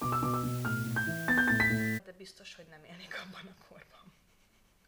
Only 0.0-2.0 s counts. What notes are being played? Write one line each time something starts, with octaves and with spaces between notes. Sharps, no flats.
B2 D6
E6
B2 D6
E6
B2
A2 F6
A2
G6
E3
B3 A6
G6
A2 A6
B6
A2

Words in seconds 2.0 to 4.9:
de biztos, hogy nem élnék abban a korban.